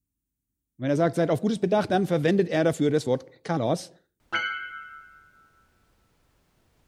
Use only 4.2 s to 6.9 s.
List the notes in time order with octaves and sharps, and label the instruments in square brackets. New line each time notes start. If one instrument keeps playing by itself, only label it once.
[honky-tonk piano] E6 F#6 G6 C7 C#7 F#7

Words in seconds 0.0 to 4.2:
Und wenn er sagt, seid auf Gutes bedacht, dann verwendet er dafür das Wort Kalos,